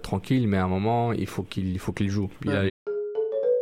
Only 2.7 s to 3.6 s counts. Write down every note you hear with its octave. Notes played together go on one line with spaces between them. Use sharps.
G#4
A4
C#5
B4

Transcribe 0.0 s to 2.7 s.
tranquille, mais à un moment, il faut qu'il il faut qu'il joue. Il, a, Ouais.